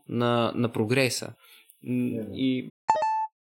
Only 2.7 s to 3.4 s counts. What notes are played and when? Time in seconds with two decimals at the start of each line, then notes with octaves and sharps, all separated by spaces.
2.90 A5
2.96 D#5
3.02 A5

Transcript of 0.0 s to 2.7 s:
на, на прогреса. И